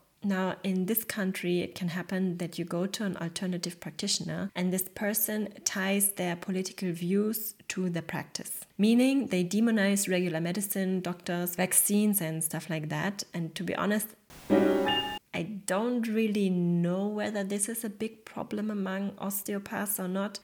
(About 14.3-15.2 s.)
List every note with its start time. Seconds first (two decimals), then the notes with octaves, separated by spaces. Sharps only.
14.50 G3 C#4 D#4 F#4 C#5
14.85 G#5 A6 F7